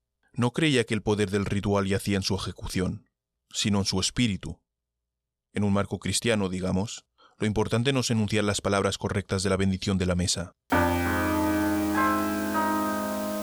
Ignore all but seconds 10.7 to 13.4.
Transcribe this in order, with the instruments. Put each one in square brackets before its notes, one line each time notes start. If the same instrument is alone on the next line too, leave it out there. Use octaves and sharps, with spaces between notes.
[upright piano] F2 [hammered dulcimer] D4
[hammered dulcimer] G#2
C5 E5 G#5
D#4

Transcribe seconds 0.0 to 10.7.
No creía que el poder del ritual yacía en su ejecución, sino en su espíritu. En un marco cristiano, digamos, lo importante no es enunciar las palabras correctas de la bendición de la mesa.